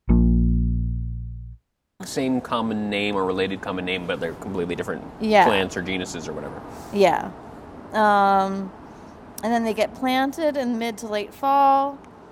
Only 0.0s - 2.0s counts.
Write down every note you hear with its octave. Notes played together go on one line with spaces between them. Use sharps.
A#1 A#2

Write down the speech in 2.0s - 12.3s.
s- same common name or related common name, but they're completely different Yeah. plants or genuses or whatever. Yeah. Um, and then they get planted in mid to late fall.